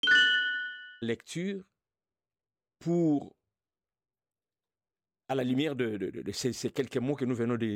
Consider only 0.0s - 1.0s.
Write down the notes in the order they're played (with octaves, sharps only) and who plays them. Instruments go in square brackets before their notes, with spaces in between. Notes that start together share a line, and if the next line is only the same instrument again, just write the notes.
[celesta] G7
F#6
A6
F#7